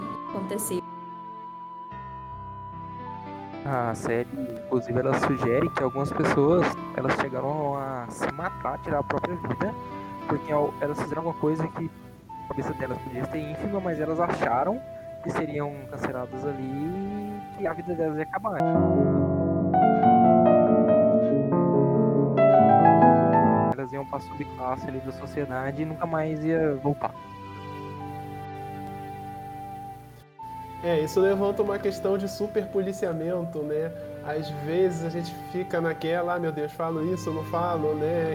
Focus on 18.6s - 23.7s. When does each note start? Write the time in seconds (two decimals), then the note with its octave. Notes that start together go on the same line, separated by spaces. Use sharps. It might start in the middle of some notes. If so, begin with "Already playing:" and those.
Already playing: E3 F5
18.74 F#2
18.96 C#3
19.18 F#2
19.39 E3
19.60 F#2
19.74 F#5
19.82 A3 F5
20.03 A#2 F#5
20.24 F3 E5
20.46 D4 D#5
20.67 A3 D#5
20.88 A#2 D#5
21.09 A3
21.31 C#3
21.52 F3
21.73 C#3
21.94 A3
22.16 C#3
22.37 G3 E5
22.53 F#5
22.59 A2
22.69 G5
22.80 E3
22.85 G#5
23.01 B3 G#5
23.22 G3
23.33 A5
23.44 A2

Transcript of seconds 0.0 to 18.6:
acontecer. A série, inclusive, ela sugere que algumas pessoas elas chegaram a se matar, tirar a própria vida, porque elas fizeram uma coisa que a cabeça delas podia ser ínfima, mas elas acharam que seriam canceladas ali que a vida delas ia acabar.